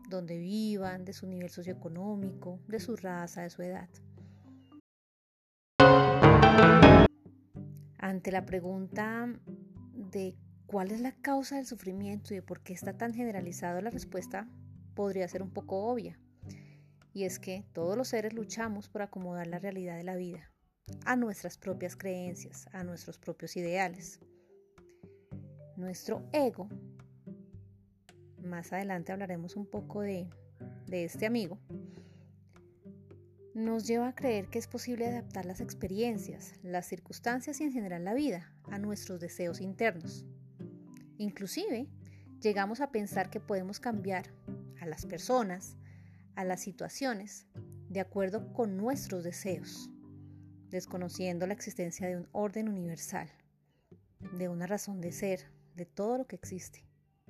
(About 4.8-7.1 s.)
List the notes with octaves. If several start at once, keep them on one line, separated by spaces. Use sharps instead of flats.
C#3 C5 F#5
D2 A2 D#3
A3 G5
E3 A3
G#1 F#2 D3 A3 D#4 G#5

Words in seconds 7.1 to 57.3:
Ante la pregunta de cuál es la causa del sufrimiento y de por qué está tan generalizado, la respuesta podría ser un poco obvia y es que todos los seres luchamos por acomodar la realidad de la vida a nuestras propias creencias, a nuestros propios ideales. Nuestro ego, más adelante hablaremos un poco de, de este amigo, nos lleva a creer que es posible adaptar las experiencias, las circunstancias y en general la vida a nuestros deseos internos. Inclusive, llegamos a pensar que podemos cambiar a las personas, a las situaciones de acuerdo con nuestros deseos, desconociendo la existencia de un orden universal, de una razón de ser, de todo lo que existe